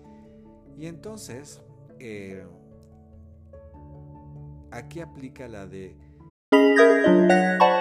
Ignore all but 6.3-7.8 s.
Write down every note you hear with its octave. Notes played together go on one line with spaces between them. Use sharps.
C#4 G#4 D#5 B5 B6 F7
A#4 E5 D#6 G6 G#6 A#6
G#4
F#3 D4 F4 D#5
C#5 F#5 F#6 G#6 A#6 B6
C5 D5 F#5 A5 B5 C#6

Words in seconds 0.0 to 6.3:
Y entonces, eh, aquí aplica la de